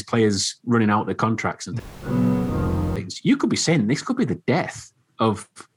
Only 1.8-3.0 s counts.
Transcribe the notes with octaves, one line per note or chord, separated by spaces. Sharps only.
A#2 C#3 F#3 B3
F1 C#2 D#3 F3